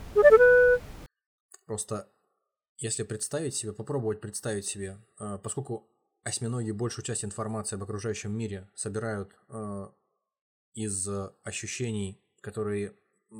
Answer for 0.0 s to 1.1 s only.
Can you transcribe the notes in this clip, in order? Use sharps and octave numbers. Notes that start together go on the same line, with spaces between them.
G#4
D5
A4
B4